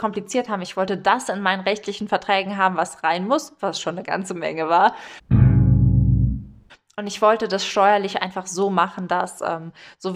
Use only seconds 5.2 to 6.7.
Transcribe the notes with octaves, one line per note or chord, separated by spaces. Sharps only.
B1 G#2 C3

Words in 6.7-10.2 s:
Und ich wollte das steuerlich einfach so machen, dass ähm, so